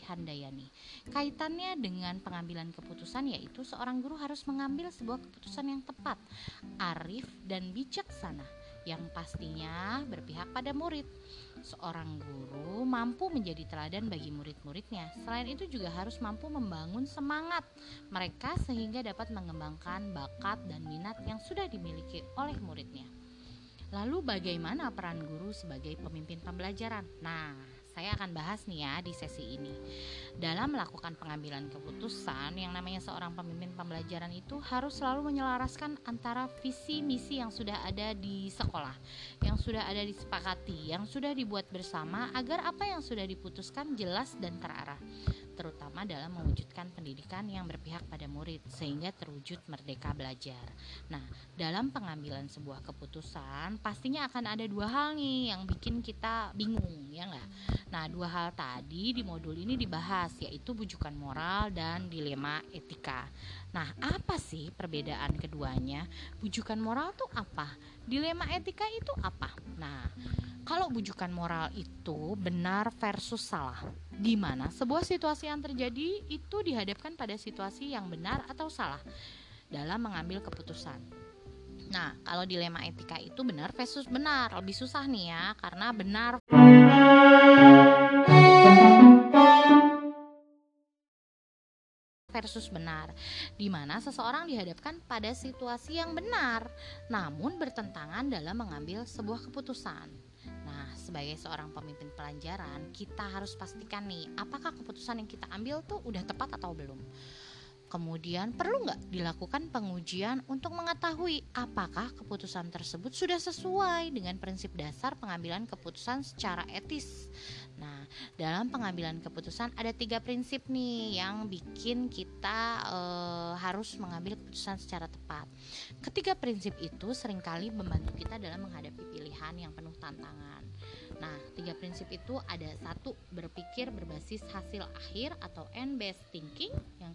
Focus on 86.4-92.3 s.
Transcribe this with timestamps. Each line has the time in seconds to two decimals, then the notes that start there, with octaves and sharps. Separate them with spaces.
86.52 D3 B3
86.87 C#4
87.57 C#3
88.28 D3 F#4
88.64 G3
88.80 A3
88.99 B3
89.33 C#4 D4
89.69 D4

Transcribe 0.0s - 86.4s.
handayani. Kaitannya dengan pengambilan keputusan yaitu seorang guru harus mengambil sebuah keputusan yang tepat, arif dan bijaksana yang pastinya berpihak pada murid. Seorang guru mampu menjadi teladan bagi murid-muridnya. Selain itu juga harus mampu membangun semangat mereka sehingga dapat mengembangkan bakat dan minat yang sudah dimiliki oleh muridnya. Lalu bagaimana peran guru sebagai pemimpin pembelajaran? Nah, saya akan bahas nih ya di sesi ini. Dalam melakukan pengambilan keputusan, yang namanya seorang pemimpin pembelajaran itu harus selalu menyelaraskan antara visi misi yang sudah ada di sekolah, yang sudah ada disepakati, yang sudah dibuat bersama agar apa yang sudah diputuskan jelas dan terarah terutama dalam mewujudkan pendidikan yang berpihak pada murid sehingga terwujud merdeka belajar. Nah, dalam pengambilan sebuah keputusan pastinya akan ada dua hal nih yang bikin kita bingung, ya nggak? Nah, dua hal tadi di modul ini dibahas yaitu bujukan moral dan dilema etika. Nah, apa sih perbedaan keduanya? Bujukan moral tuh apa? Dilema etika itu apa? Nah, kalau bujukan moral itu benar versus salah. Di mana sebuah situasi yang terjadi itu dihadapkan pada situasi yang benar atau salah dalam mengambil keputusan. Nah, kalau dilema etika itu benar versus benar, lebih susah nih ya, karena benar